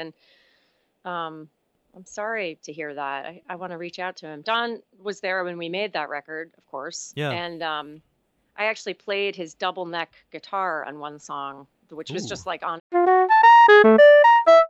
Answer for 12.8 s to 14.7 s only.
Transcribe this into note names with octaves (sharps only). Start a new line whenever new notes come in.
F4
F#4
A5
A#5
G#4
A3
D5
A#5
E5